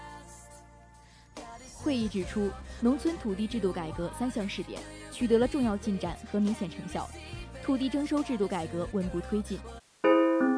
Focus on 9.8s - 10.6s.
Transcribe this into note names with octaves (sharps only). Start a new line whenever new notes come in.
E4 G#4 C5
C4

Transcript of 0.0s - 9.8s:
会议指出，农村土地制度改革三项试点取得了重要进展和明显成效，土地征收制度改革稳步推进，